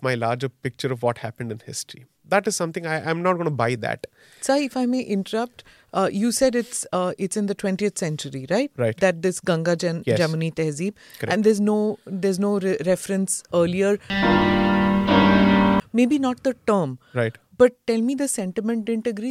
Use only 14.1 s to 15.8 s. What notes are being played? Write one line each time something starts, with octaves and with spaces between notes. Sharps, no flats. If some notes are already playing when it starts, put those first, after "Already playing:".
Already playing: G3
G2 D#3 A#3 F4
G#1 G2 D#3 G3 A#3 C#4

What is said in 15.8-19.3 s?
Maybe not the term, Right. But tell me, the sentiment didn't agree.